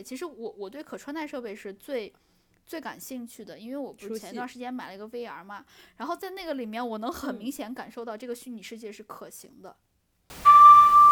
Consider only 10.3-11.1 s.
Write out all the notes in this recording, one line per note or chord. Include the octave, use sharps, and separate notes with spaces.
D6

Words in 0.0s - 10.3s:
其实我我对可穿戴设备是最 最感兴趣的，因为我不是前一段时间买了一个 VR 嘛，然后在那个里面，我能很嗯明显感受到这个虚拟世界是可行的。